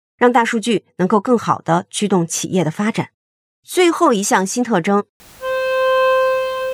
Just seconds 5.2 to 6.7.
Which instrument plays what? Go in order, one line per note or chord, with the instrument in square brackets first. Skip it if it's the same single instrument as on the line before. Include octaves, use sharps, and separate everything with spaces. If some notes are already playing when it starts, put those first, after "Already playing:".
[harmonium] C5